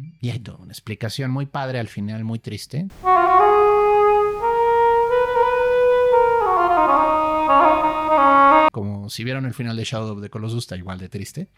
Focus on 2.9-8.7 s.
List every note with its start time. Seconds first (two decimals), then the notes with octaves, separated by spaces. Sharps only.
3.06 F#4
3.17 F4
3.27 F#4
3.40 G#4
4.42 A#4
5.10 B4
5.27 B4
5.36 A#4
5.43 B4
6.12 A#4
6.41 G#4
6.46 F#4
6.58 F4
6.69 F4
6.78 D#4
6.88 C#4
6.97 D#4
7.49 C#4
7.61 F4
7.65 D#4
7.83 D#4
8.09 D#4
8.17 C#4
8.51 D#4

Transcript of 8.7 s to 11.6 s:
Como si vieron el final de Shadow of the Colossus, está igual de triste.